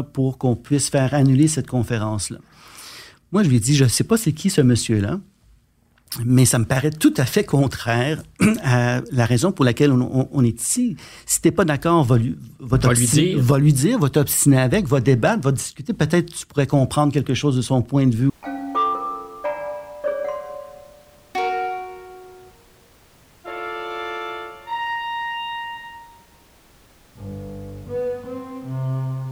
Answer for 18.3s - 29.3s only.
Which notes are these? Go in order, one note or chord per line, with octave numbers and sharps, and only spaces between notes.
C#4 F5 G5 A5
F4 A4 G5 D6
A#4
D5 F#5 G#5 A#5 B5
G#4 C#5 D5
F#5 C6
F#4 A#4
E4 F4 A4 C#5 D5 F5
A#5
G1
B3
C4
C3